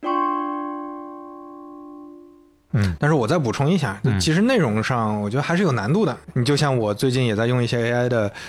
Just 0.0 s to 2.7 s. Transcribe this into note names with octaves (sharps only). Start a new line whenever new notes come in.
D4 F4 D5 G5 C6 C#6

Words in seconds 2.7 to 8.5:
嗯，但是我再补充一下，嗯其实内容上我觉得还是有难度的。你就像我最近也在用一些 AI 的